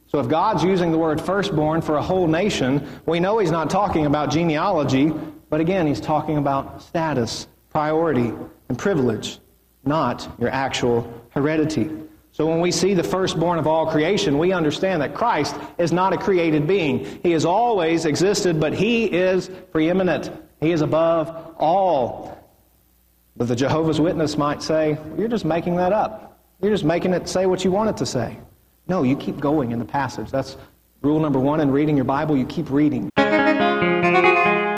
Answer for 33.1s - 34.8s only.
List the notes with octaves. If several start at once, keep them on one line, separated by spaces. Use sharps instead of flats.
G#3 C#4
D#4
C#4
D#4
G#3 F4
F3
F3 F4
F#4
F#4 G#4
F4
G#3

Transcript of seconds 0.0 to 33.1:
So if God's using the word firstborn for a whole nation, we know he's not talking about genealogy, but again, he's talking about status, priority, and privilege, not your actual heredity. So when we see the firstborn of all creation, we understand that Christ is not a created being. He has always existed, but he is preeminent. He is above all. But the Jehovah's Witness might say, You're just making that up. You're just making it say what you want it to say. No, you keep going in the passage. That's Rule number one in reading your Bible, you keep reading.